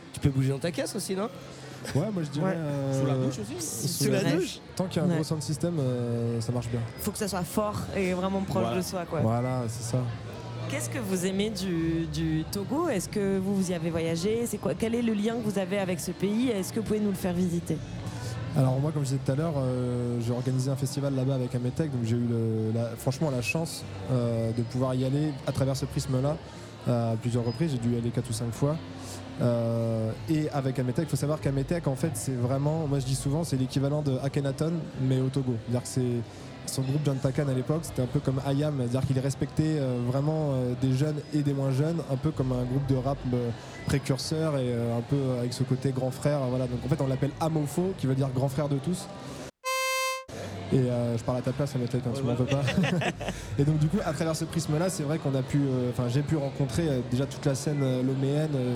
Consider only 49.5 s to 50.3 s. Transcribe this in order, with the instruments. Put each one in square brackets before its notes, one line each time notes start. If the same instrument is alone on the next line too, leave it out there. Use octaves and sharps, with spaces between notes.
[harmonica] C5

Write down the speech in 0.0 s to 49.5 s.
tu peux bouger dans ta caisse aussi, non? Ouais, moi je dirais. Ouais. euh, Sous la douche aussi Sous, Sous la la douche. douche. Tant qu'il y a un Ouais. gros sound system, euh, ça marche bien. Faut que ça soit fort et vraiment proche Voilà. de soi, quoi. Voilà, c'est ça. Qu'est-ce que vous aimez du, du Togo? Est-ce que vous, vous y avez voyagé? C'est quoi Quel est le lien que vous avez avec ce pays? Est-ce que vous pouvez nous le faire visiter? Alors moi, comme je disais tout à l'heure, euh, j'ai organisé un festival là-bas avec Ametec, donc j'ai eu le- la- franchement la chance euh, de pouvoir y aller à travers ce prisme-là à plusieurs reprises. J'ai dû y aller 4 ou 5 fois. Euh, et avec Ametec, il faut savoir qu'Ametec, en fait, c'est vraiment, moi je dis souvent, c'est l'équivalent de Akhenaton, mais au Togo. C'est-à-dire que c'est son groupe John Takan à l'époque, c'était un peu comme Ayam, c'est-à-dire qu'il respectait euh, vraiment euh, des jeunes et des moins jeunes, un peu comme un groupe de rap précurseur et un peu avec ce côté grand frère. Voilà. Donc en fait, on l'appelle Amofo, qui veut dire grand frère de tous.